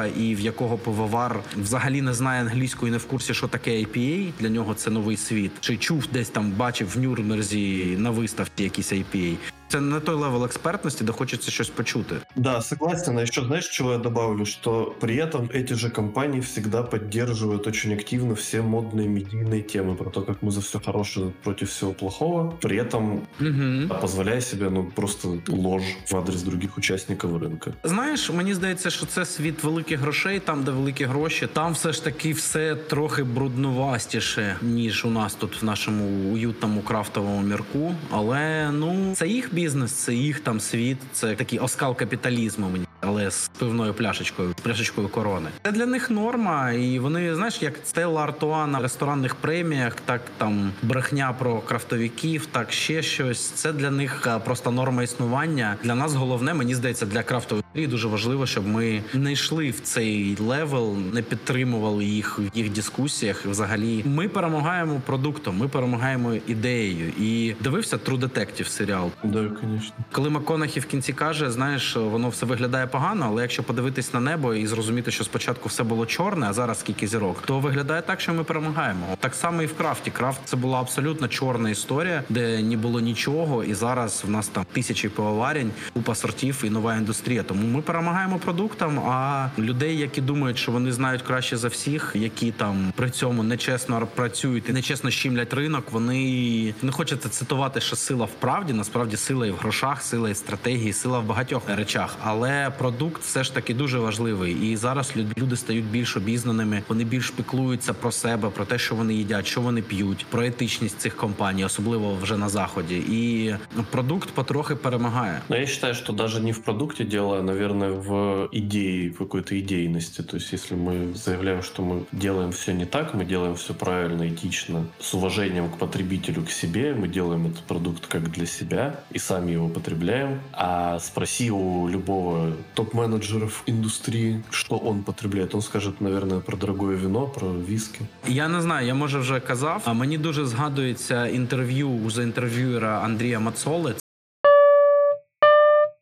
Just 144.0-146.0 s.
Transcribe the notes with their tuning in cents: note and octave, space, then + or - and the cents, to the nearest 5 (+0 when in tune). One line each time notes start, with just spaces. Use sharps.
D5 -35
D5 +25